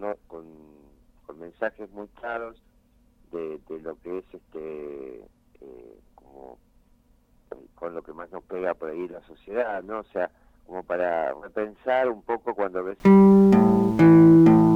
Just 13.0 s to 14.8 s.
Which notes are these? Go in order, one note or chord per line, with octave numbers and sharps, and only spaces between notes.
G3
A2
E3
A2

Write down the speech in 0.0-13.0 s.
no- con, con mensajes muy claros de, de lo que es este eh, como con lo que más nos pega por ahí la sociedad, ¿no? O sea, como para repensar un poco cuando ves